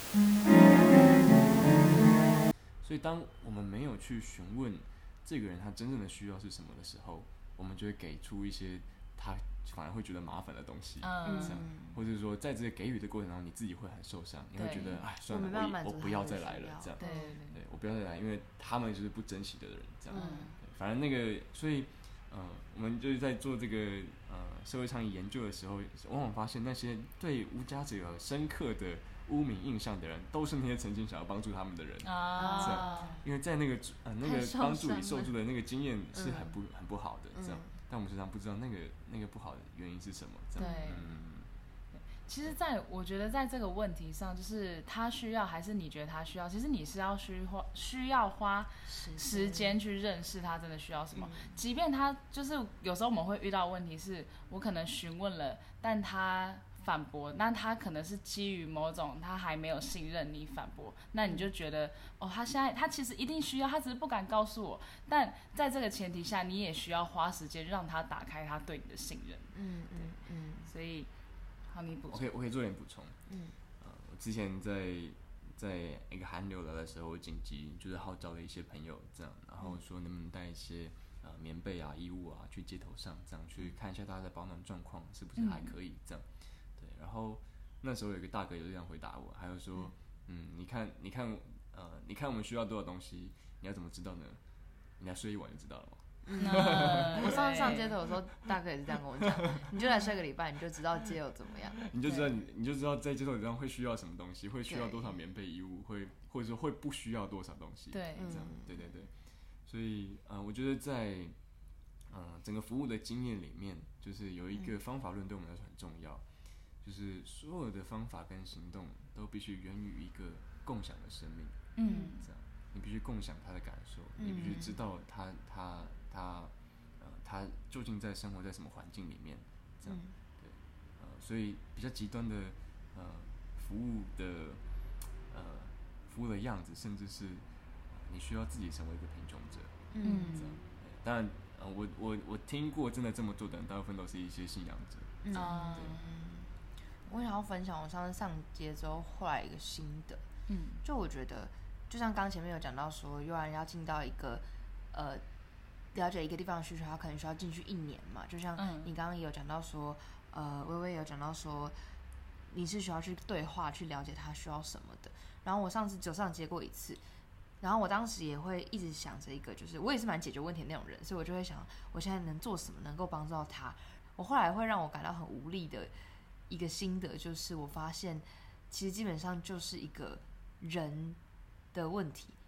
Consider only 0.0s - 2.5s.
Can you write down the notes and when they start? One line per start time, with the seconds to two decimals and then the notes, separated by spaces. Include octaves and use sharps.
0.13 G#3
0.46 F3 G3 A3 C#4 D#4 F4
0.88 E3 F#3 G3 C4 C#4
1.26 C#3 F3 A3
1.60 D3 D#3 F3 D#4
1.97 D#3 A3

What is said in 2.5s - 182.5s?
所以当我们没有去询问这个人他真正的需要是什么的时候，我们就会给出一些他反而会觉得麻烦的东西，嗯这样，或者说在这个给予的过程当中，你自己会很受伤，你会觉得哎，算了，我我不要再来，了这样，对对我不要再来，因为他们就是不珍惜的人，这样。嗯对反正那个，所以，呃，我们就是在做这个呃社会倡议研究的时候，往往发现那些对无家者有深刻的污名印象的人，都是那些曾经想要帮助他们的人。啊，这样因为在那个呃那个帮助里受助的那个经验是很嗯不、很不好的，这样嗯，但我们时常不知道那个那个不好的原因是什么，这样，对嗯，其实在我觉得在这个问题上，就是他需要还是你觉得他需要，其实你是要需花需要花时间去认识他真的需要什么。即便他就是有时候我们会遇到问题是，我可能询问了，但他反驳，那他可能是基于某种他还没有信任你反驳，那你就觉得哦，他现在他其实一定需要，他只是不敢告诉我。但在这个前提下，你也需要花时间让他打开他对你的信任。嗯嗯嗯所以，好，你补充我可。以我可以做点补充，嗯呃，我之前在在一个寒流来的时候，我紧急就是号召了一些朋友，这样，然后说能不能带一些呃棉被啊、衣物啊去街头上，这样去看一下大家的保暖状况是不是还可以，这样，对。然后那时候有一个大哥有这样回答我，还有说，嗯，你看，你看，呃，你看我们需要多少东西，你要怎么知道呢？你来睡一晚就知道了嘛。那 我上次上街头的时候，大哥也是这样跟我讲，你就来睡个礼拜，你就知道街友怎么样。你就知道你你就知道在街头上会需要什么东西，会需要多少棉被衣物，会或者说会不需要多少东西。对这样嗯对对对。所以呃，我觉得在呃整个服务的经验里面，就是有一个方法论对我们来说很重要，就是所有的方法跟行动都必须源于一个共享的生命。嗯这样，你必须共享他的感受，你必须知道他他他呃他究竟在生活在什么环境里面，这样、对，呃，所以比较极端的呃服务的呃服务的样子，甚至是、呃你需要自己成为一个贫穷者，嗯。这样。对。当然，呃，我我我听过真的这么做的人，大部分都是一些信仰者，嗯。啊。对。我想要分享我上次上街之后后来一个心得，嗯。就我觉得，就像刚前面有讲到说，悠然要进到一个呃了解一个地方的需求，他可能需要进去一年嘛。就像嗯你刚刚也有讲到说，呃，微微有讲到说，你是需要去对话去了解他需要什么的。然后我上次只有上街过一次，然后我当时也会一直想着一个，就是我也是蛮解决问题的那种人，所以我就会想，我现在能做什么能够帮助到他。我后来会让我感到很无力的一个心得，就是我发现，其实基本上就是一个人的问题，